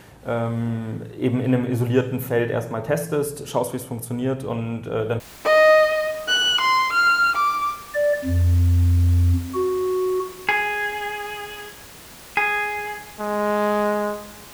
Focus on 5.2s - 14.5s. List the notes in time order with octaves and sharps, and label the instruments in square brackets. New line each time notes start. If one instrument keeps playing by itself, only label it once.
[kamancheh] D#5
F#6
C6
F6
D6
[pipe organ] D5
F2
F#4
[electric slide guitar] G#4
G#4
[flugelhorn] G#3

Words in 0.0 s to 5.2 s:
ähm, eben in einem isolierten Feld erstmal testest, schaust, wie es funktioniert und äh, dann